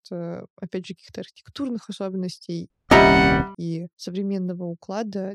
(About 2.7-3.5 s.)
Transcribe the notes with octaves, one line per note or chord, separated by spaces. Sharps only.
D#1 C2 G3 C#4 D#5 E5 F#5 A#5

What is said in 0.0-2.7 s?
э, опять же, каких-то архитектурных особенностей